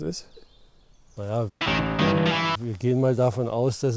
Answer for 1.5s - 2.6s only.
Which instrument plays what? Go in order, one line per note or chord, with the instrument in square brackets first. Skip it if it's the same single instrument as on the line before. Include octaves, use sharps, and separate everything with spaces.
[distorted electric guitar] E3
[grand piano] A1 [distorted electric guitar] D#3
[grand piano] G2 E3 [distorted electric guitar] D#3
[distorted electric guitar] F3
E3